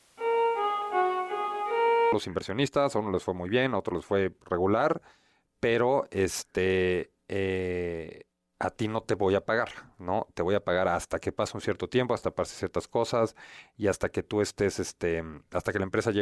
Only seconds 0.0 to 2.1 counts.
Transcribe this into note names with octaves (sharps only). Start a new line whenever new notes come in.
A#4
G#4
F#4
G#4
A#4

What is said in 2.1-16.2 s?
los inversionistas, a uno les fue muy bien, a otros les fue regular, pero este, eh, a ti no te voy a pagar, ¿no? Te voy a pagar hasta que pase un cierto tiempo, hasta pase ciertas cosas y hasta que tú estés, este, hasta que la empresa llegue